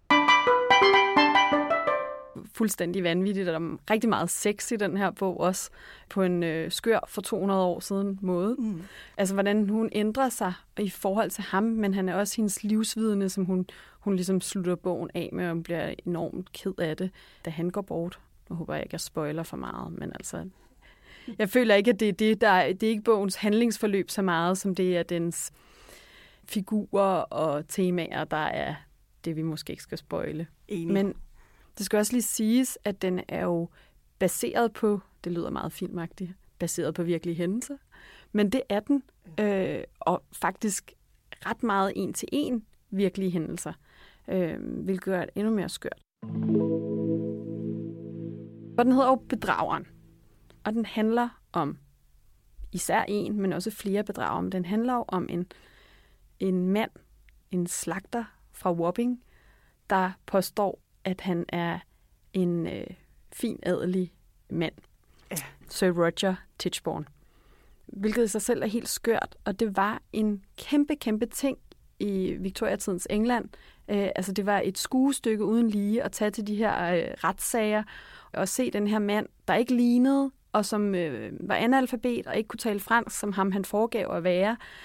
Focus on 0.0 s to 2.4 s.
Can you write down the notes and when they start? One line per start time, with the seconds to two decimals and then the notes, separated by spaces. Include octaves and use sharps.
0.10 D4 B5 D6
0.28 B5 D6
0.47 B4
0.71 G5 B5
0.82 G4 C6
0.93 G5 B5
1.16 D4 A5 C6
1.35 G5 B5
1.52 D4 D5
1.70 E5
1.87 C5 D5